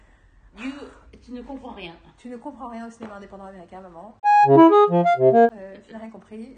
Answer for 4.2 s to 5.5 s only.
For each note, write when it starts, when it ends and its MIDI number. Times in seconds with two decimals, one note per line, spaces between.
4.24 4.44 80
4.45 4.56 49
4.57 4.67 64
4.71 4.84 68
4.90 5.01 53
5.05 5.13 77
5.17 5.29 48
5.33 5.44 58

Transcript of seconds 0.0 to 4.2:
You, tu ne comprends rien. Tu ne comprends rien au cinéma indépendant américain, maman.